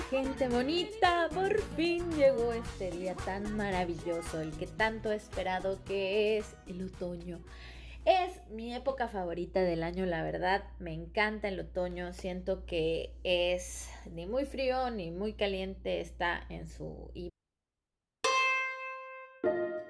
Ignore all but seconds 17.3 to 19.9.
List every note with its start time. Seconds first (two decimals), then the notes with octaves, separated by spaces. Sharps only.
18.24 C5
19.44 F4 D#5